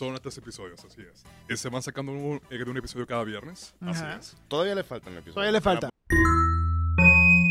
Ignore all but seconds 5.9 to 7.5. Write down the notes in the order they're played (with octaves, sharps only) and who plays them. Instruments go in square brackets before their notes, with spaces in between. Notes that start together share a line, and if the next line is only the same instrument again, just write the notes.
[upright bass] E2 F4 [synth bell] E4 A#6
[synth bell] E6
[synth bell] F3 [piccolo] D#7